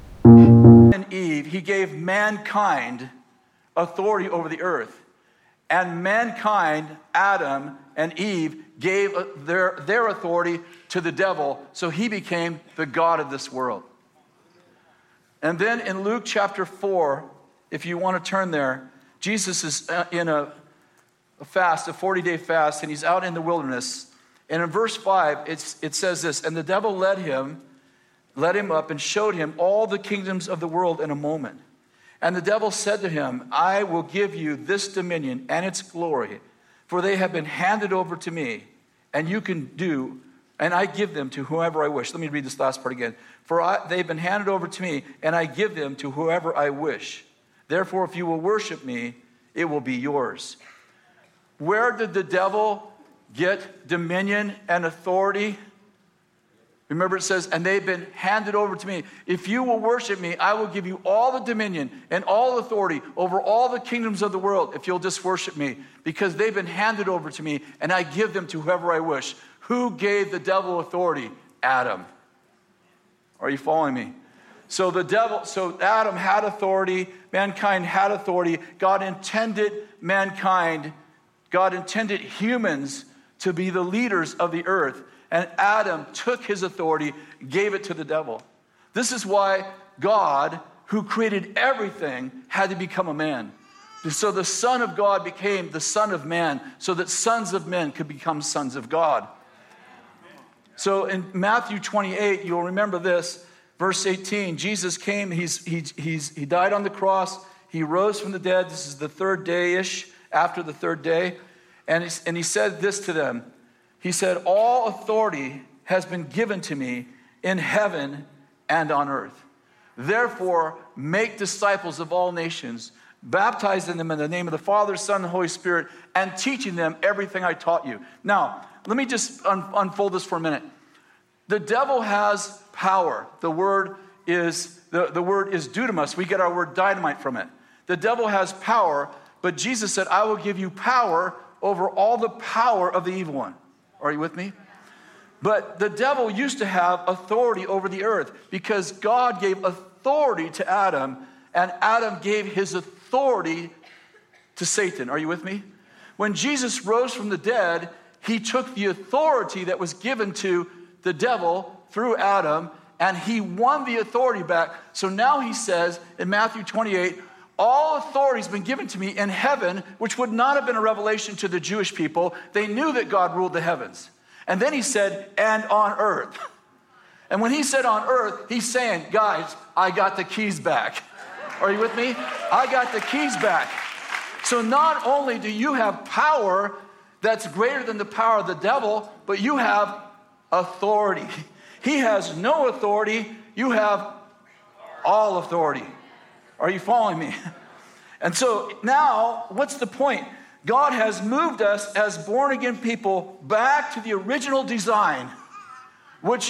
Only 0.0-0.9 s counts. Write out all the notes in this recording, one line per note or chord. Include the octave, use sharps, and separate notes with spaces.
A#2
A#2
A#2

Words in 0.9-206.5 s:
and Eve, he gave mankind authority over the earth. And mankind, Adam and Eve, gave their, their authority to the devil, so he became the God of this world. And then in Luke chapter 4, if you want to turn there, Jesus is uh, in a, a fast, a 40 day fast, and he's out in the wilderness. And in verse 5, it says this And the devil led him led him up and showed him all the kingdoms of the world in a moment. And the devil said to him, I will give you this dominion and its glory, for they have been handed over to me, and you can do, and I give them to whoever I wish. Let me read this last part again. For I, they've been handed over to me, and I give them to whoever I wish. Therefore, if you will worship me, it will be yours. Where did the devil get dominion and authority? Remember, it says, and they've been handed over to me. If you will worship me, I will give you all the dominion and all authority over all the kingdoms of the world if you'll just worship me, because they've been handed over to me, and I give them to whoever I wish. Who gave the devil authority? Adam. Are you following me? So the devil, so Adam had authority, mankind had authority. God intended mankind, God intended humans to be the leaders of the earth. And Adam took his authority, gave it to the devil. This is why God, who created everything, had to become a man. So the Son of God became the Son of Man, so that sons of men could become sons of God. So in Matthew 28, you'll remember this, verse 18, Jesus came, he's, he's, he's, he died on the cross, he rose from the dead. This is the third day ish, after the third day. And he, and he said this to them He said, All authority has been given to me in heaven and on earth. Therefore, make disciples of all nations baptizing them in the name of the Father, Son, and Holy Spirit, and teaching them everything I taught you. Now, let me just un- unfold this for a minute. The devil has power. The word is the, the word is dunamis. We get our word dynamite from it. The devil has power, but Jesus said, I will give you power over all the power of the evil one. Are you with me? But the devil used to have authority over the earth because God gave authority to Adam, and Adam gave his authority to Satan. Are you with me? When Jesus rose from the dead, he took the authority that was given to the devil through Adam and he won the authority back. So now he says in Matthew 28, all authority has been given to me in heaven, which would not have been a revelation to the Jewish people. They knew that God ruled the heavens. And then he said, and on earth. And when he said on earth, he's saying, guys, I got the keys back. Are you with me? I got the keys back. So not only do you have power that's greater than the power of the devil, but you have authority. He has no authority, you have all authority. Are you following me? And so now, what's the point? God has moved us as born again people back to the original design, which